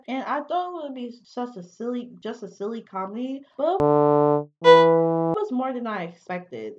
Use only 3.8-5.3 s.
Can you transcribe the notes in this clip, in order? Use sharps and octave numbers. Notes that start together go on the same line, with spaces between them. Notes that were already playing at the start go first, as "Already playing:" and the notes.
Already playing: D3
E3 B4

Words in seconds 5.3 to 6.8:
was more than I expected.